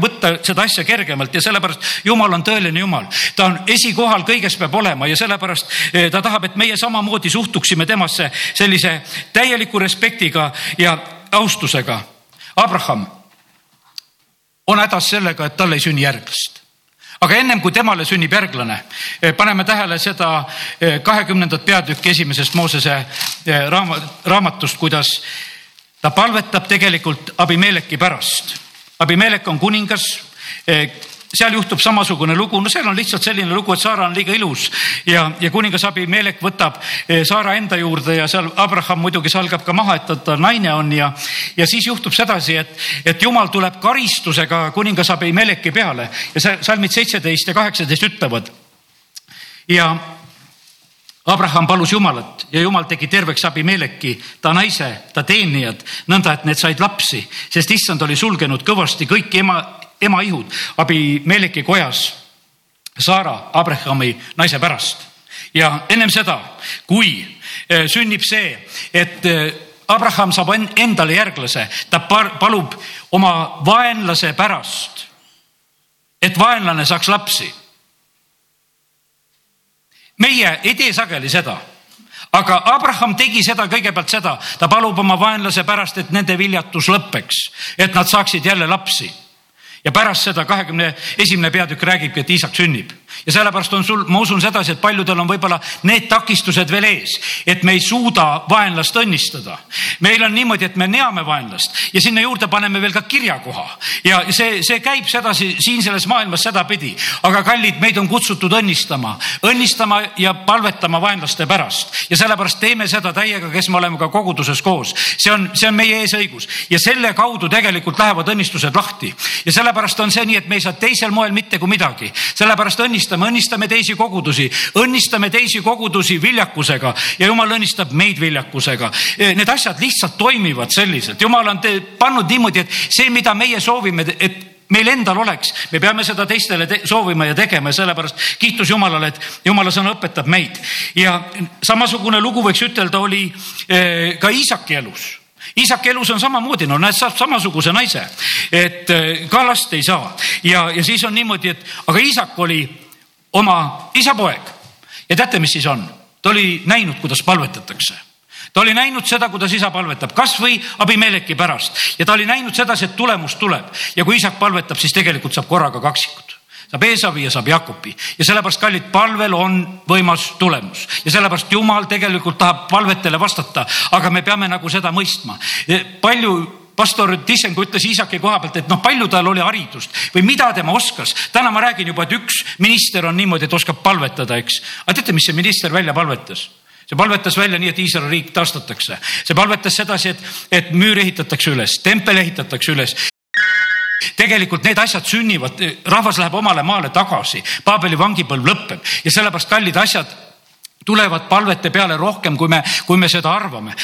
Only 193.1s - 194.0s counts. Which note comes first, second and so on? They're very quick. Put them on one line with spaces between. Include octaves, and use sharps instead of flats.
A#6 G#6 F#6 C7